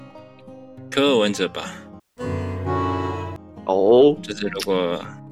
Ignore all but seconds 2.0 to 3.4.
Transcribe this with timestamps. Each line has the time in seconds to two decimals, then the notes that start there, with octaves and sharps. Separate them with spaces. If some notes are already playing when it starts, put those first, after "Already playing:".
2.19 F#2 D3 A#3 B3
2.66 A#2 D3 C#4 E4 F#4